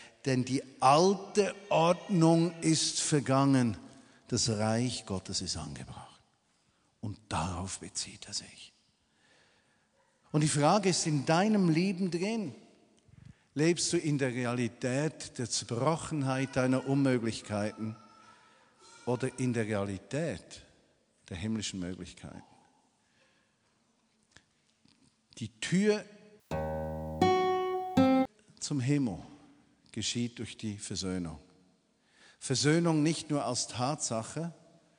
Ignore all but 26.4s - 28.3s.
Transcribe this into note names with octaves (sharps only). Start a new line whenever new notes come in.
D#2
F#4
C4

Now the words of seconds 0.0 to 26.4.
denn die alte Ordnung ist vergangen, das Reich Gottes ist angebracht. Und darauf bezieht er sich. Und die Frage ist in deinem Leben drin, Lebst du in der Realität der Zerbrochenheit deiner Unmöglichkeiten oder in der Realität der himmlischen Möglichkeiten? Die Tür